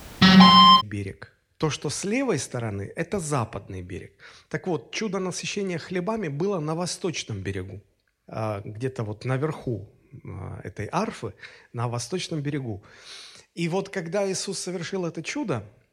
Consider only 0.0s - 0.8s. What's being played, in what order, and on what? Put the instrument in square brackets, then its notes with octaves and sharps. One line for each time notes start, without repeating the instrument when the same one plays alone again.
[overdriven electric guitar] F#3
C6